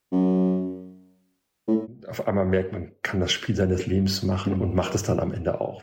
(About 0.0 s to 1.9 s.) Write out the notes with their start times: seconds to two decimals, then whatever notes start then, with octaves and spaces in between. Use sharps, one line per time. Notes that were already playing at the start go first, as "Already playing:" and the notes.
0.12 F#2
1.68 A2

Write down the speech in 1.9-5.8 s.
auf einmal merkt, man kann das Spiel seines Lebens machen und macht es dann am Ende auch.